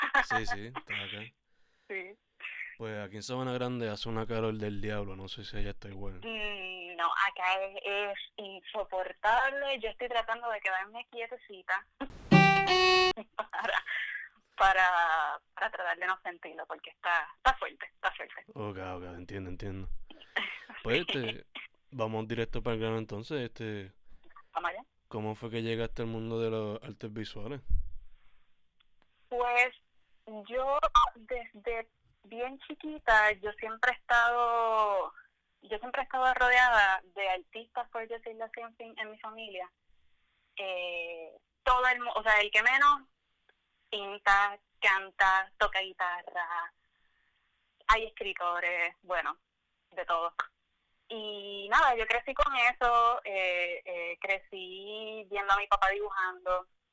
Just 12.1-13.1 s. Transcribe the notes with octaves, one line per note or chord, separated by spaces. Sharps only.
D#3 F#3 G4
F#4